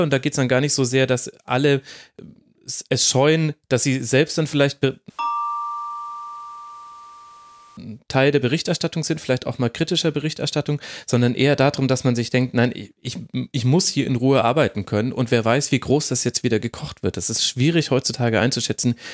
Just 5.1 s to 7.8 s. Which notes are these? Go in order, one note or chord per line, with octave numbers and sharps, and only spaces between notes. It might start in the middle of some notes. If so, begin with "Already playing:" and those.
A#5 D6